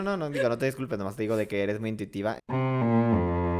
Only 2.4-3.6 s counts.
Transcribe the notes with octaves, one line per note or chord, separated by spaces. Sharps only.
C3
A#2
F2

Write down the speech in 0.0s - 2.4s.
no, no, digo, no te disculpes, nomás te digo de que eres muy intuitiva,